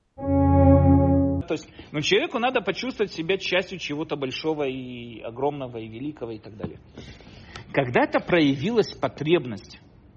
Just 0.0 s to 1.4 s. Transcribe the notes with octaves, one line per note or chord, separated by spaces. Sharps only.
F2 C#3 C#4